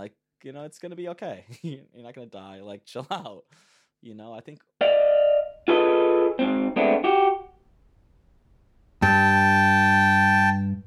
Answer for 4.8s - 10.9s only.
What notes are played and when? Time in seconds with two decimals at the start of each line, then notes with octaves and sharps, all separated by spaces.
4.81 D5 D#5 F5
5.68 F4 G#4 A4 B4 D#5
6.39 G#2 C4
6.76 G#3 A3 B3 C4 D4
7.04 F#4 G4
9.02 G2 G5 A5